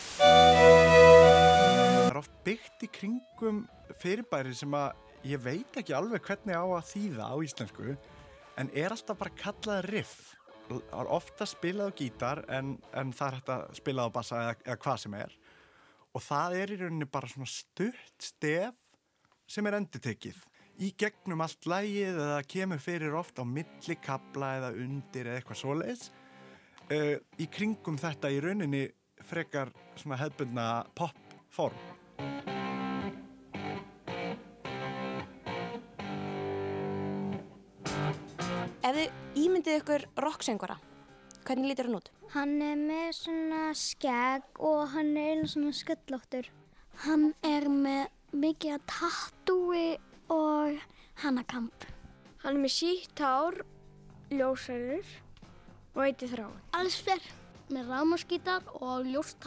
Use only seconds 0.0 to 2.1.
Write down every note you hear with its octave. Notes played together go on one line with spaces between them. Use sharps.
E2 E3 B3 D5 F#5
B4 E5
B4 E5
D5 F#5
B2 F#3 B3